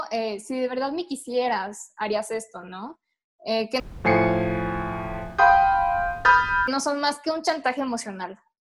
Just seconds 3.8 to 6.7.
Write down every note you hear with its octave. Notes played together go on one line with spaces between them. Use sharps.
A2 F3 G#5 C7 C#7
F5 G5 B5 C6 D#6 G6
B5 D#6 F6 G6 A6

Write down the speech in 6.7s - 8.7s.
no son más que un chantaje emocional